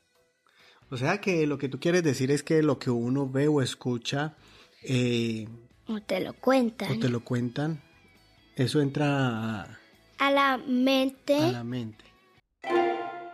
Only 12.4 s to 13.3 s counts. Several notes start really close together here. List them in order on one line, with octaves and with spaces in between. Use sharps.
E5 G5 F4 A#4 F5